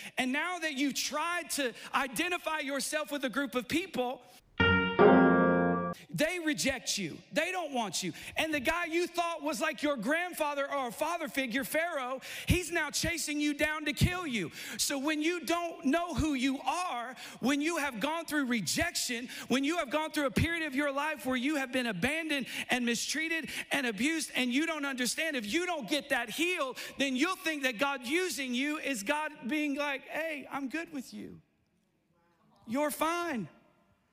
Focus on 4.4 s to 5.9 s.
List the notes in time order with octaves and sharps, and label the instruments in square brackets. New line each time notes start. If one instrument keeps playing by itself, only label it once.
[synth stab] F#2 [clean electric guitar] A#4
[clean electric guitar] F2 A#3 [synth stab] F#3 G#3 C4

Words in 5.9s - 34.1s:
they reject you. They don't want you. And the guy you thought was like your grandfather or a father figure, Pharaoh, he's now chasing you down to kill you. So when you don't know who you are, when you have gone through rejection, when you have gone through a period of your life where you have been abandoned and mistreated and abused, and you don't understand, if you don't get that healed, then you'll think that God using you is God being like, hey, I'm good with you. You're fine.